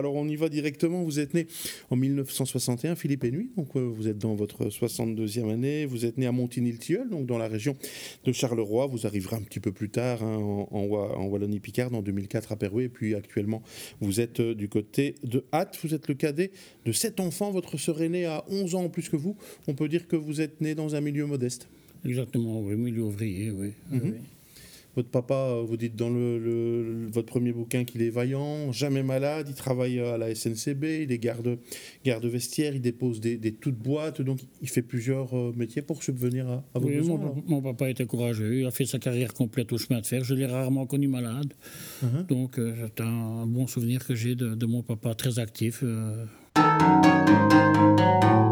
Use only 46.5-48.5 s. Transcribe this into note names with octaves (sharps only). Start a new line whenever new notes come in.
D#3 A4
F#2
D#3 C#5
G#2 C5
D#3 C5
G#2
F#3
A2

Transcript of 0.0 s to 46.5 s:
Alors on y va directement. Vous êtes né en 1961, Philippe Nuit, donc euh, vous êtes dans votre 62e année. Vous êtes né à Montigny-le-Tilleul, donc dans la région de Charleroi. Vous arriverez un petit peu plus tard hein, en, Wallonie-Picard, en 2004 à Perouet, et puis actuellement vous êtes euh, du côté de Hatt, vous êtes le cadet de sept enfants, votre sœur aînée a 11 ans en plus que vous, on peut dire que vous êtes né dans un milieu modeste. Exactement, oui, milieu ouvrier, oui. Mhm. oui. Votre papa, euh, vous dites dans le, votre premier bouquin qu'il est vaillant, jamais malade, il travaille à la SNCB, il est garde, garde vestiaire, il dépose des, toutes boîtes, donc il fait plusieurs euh, métiers pour subvenir à, vos oui, besoins. Mon, papa était courageux, il a fait sa carrière complète au chemin de fer, je l'ai rarement connu malade, uh-huh. donc euh, c'est un bon souvenir que j'ai de, mon papa très actif.